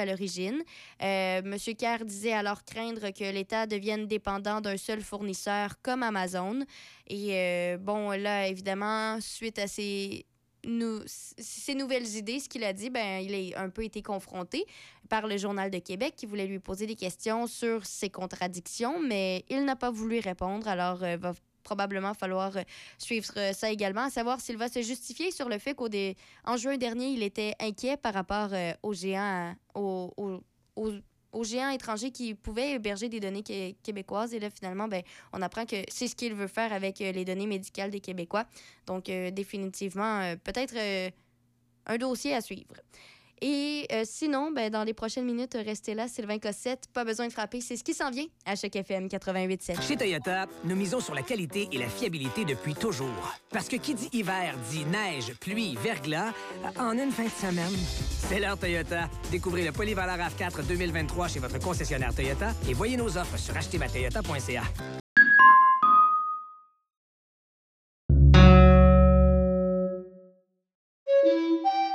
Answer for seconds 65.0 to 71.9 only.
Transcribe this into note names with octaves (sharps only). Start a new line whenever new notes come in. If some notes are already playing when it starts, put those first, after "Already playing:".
G#6
C6
D#6
C#2
F#3
C#5
E4
G5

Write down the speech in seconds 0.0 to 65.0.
à l'origine. Euh, Monsieur Kerr disait alors craindre que l'État devienne dépendant d'un seul fournisseur comme Amazon. Et bon, là, évidemment, suite à ces nous, ces nouvelles idées, ce qu'il a dit, ben, il a un peu été confronté par le Journal de Québec qui voulait lui poser des questions sur ses contradictions, mais il n'a pas voulu répondre. Alors, il euh, va probablement falloir euh, suivre ça également, à savoir s'il va se justifier sur le fait qu'en juin dernier, il était inquiet par rapport euh, aux géants, aux aux géants étrangers qui pouvaient héberger des données québécoises. Et là, finalement, ben, on apprend que c'est ce qu'il veut faire avec euh, les données médicales des Québécois. Donc, euh, définitivement, euh, peut-être un dossier à suivre. Et sinon, ben, dans les prochaines minutes, restez là, Sylvain Cossette. Pas besoin de frapper, c'est ce qui s'en vient à chaque FM 88.7. Chez Toyota, nous misons sur la qualité et la fiabilité depuis toujours. Parce que qui dit hiver dit neige, pluie, verglas, en une fin de semaine. C'est l'heure Toyota. Découvrez le polyvalent RAV4 2023 chez votre concessionnaire Toyota et voyez nos offres sur achetermatoyota.ca.